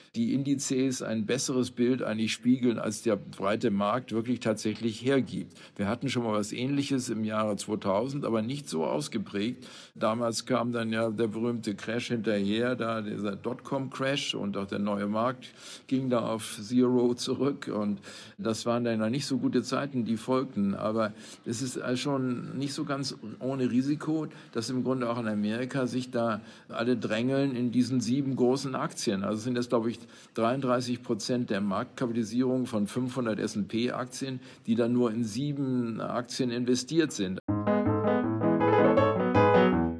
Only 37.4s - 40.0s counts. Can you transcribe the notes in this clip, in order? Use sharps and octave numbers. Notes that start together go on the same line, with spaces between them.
G#2
G#3 B3
G#2 A4
G#3 B3
A2
E3 G#3 B3
A2 G#4 B4
A4
G#4 B4
E3 G#3 B3
A4 C#5
G#2 A4 C#5
F#3 B3
G#2 G#4 B4
F#3 B3
E2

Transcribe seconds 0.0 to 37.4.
die Indizes ein besseres Bild eigentlich spiegeln, als der breite Markt wirklich tatsächlich hergibt. Wir hatten schon mal was Ähnliches im Jahre 2000, aber nicht so ausgeprägt. Damals kam dann ja der berühmte Crash hinterher, da dieser Dotcom-Crash und auch der neue Markt ging da auf Zero zurück und das waren dann nicht so gute Zeiten, die folgten. Aber es ist schon nicht so ganz ohne Risiko, dass im Grunde auch in Amerika sich da alle drängeln in diesen sieben großen Aktien. Also sind das, glaube ich, 33 Prozent der Marktkapitalisierung von 500 S&P-Aktien, die dann nur in sieben Aktien investiert sind.